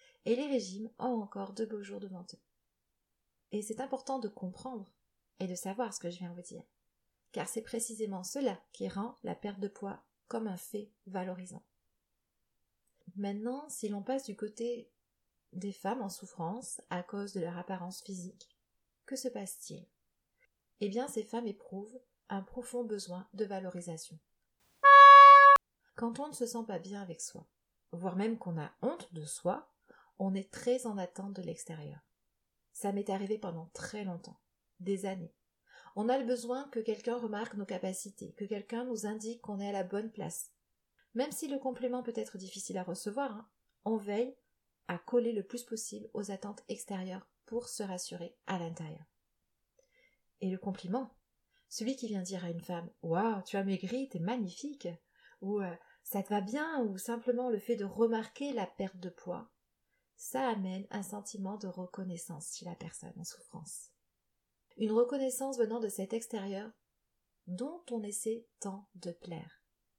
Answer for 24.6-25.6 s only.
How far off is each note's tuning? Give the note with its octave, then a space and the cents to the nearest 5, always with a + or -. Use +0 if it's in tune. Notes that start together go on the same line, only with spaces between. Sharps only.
C#5 +20